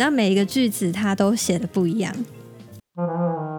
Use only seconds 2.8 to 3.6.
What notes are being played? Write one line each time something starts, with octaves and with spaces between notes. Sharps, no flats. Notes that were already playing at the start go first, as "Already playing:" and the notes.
F3
E3
F3
E3
D#3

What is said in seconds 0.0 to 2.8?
那每一个句子它都写的不一样，